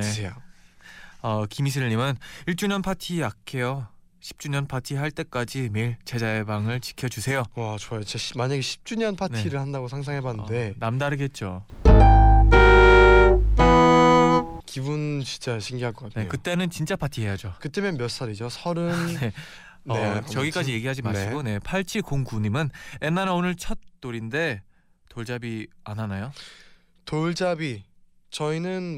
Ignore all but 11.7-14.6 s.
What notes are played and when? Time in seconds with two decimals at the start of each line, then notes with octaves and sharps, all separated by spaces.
11.85 G#1 G#3 E4 A4
12.00 G5
12.52 G3 F#4 A#4
13.59 E3 B3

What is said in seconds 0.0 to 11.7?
드세요. 어 김희슬님은 1주년 파티 약해요. 10주년 파티 할 때까지 매일 제자의 방을 지켜주세요. 와, 좋아요. 진짜 시- 만약에 10주년 파티를 한다고 상상해봤는데 어, 남다르겠죠.